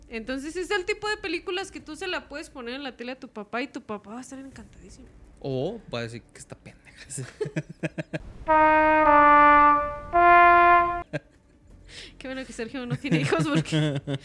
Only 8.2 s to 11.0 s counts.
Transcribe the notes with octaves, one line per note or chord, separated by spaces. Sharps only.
D#4
D4
F4